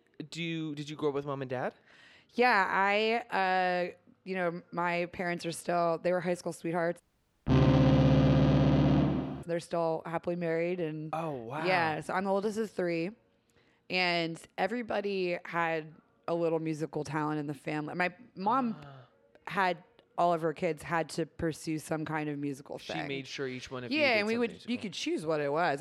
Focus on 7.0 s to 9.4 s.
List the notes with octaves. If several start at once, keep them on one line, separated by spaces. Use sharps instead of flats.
D2 C3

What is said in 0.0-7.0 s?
do you, did you grow up with mom and dad? Yeah, I, uh, you know, my parents are still, they were high school sweethearts.